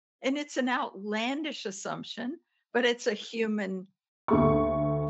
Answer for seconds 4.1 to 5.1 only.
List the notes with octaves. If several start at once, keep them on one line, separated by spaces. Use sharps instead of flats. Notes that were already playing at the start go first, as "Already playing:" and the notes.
D2 A3 C#6